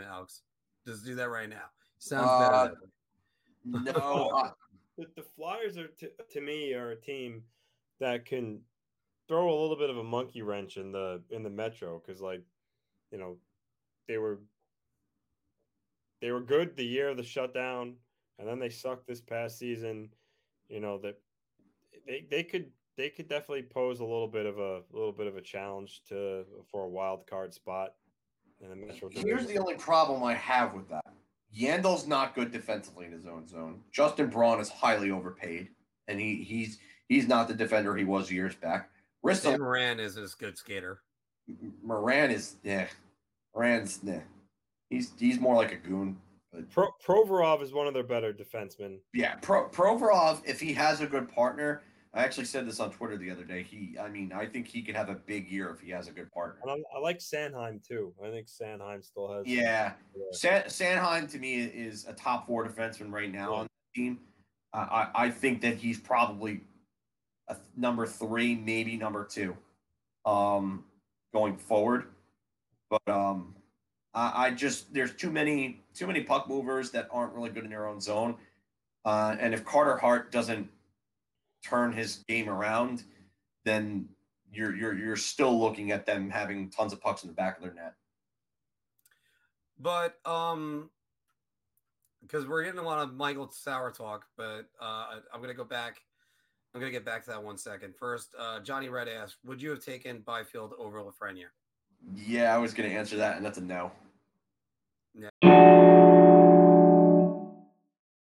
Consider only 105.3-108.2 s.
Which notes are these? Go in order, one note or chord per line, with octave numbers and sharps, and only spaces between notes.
F3 G#3 D4 F#4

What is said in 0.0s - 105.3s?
Alex. Just do that right now. Sounds Uh, better. That. No, uh, The, the Flyers are to, to me are a team that can throw a little bit of a monkey wrench in the in the Metro because like you know they were they were good the year of the shutdown and then they sucked this past season. You know that they they could they could definitely pose a little bit of a little bit of a challenge to for a wild card spot in the Metro. Here's Division. the only problem I have with that. Yandle's not good defensively in his own zone. Justin Braun is highly overpaid, and he he's he's not the defender he was years back. Sam Rista Moran is a good skater. Moran is yeah, Moran's yeah. He's he's more like a goon. But Pro, Provorov is one of their better defensemen. yeah, Pro, Provorov, if he has a good partner, I actually said this on Twitter the other day. He, I mean, I think he could have a big year if he has a good partner. And I, I like Sanheim too. I think Sanheim still has. Yeah, San, Sanheim to me is a top four defenseman right now on the team. Uh, I I think that he's probably a th- number three, maybe number two, um, going forward. But um, I, I just there's too many too many puck movers that aren't really good in their own zone, uh, and if Carter Hart doesn't turn his game around, then you're you're you're still looking at them having tons of pucks in the back of their net. But um, because we're getting a lot of Michael Sauer talk, but uh, I'm gonna go back. I'm gonna get back to that one second. First, uh, Johnny Red asked, "Would you have taken Byfield over Lafreniere?" Yeah, I was going to answer that, and that's a no. Yeah,